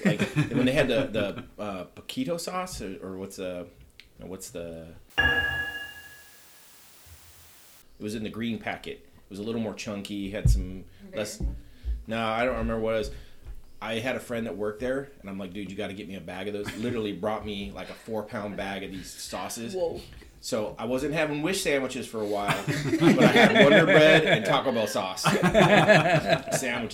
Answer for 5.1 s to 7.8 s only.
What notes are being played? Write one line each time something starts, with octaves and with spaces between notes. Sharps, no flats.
G#6 F7